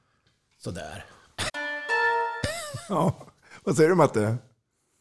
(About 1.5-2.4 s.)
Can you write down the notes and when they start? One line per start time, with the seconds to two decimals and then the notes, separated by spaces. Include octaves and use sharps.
1.54 D4
1.89 A#4 E5 A5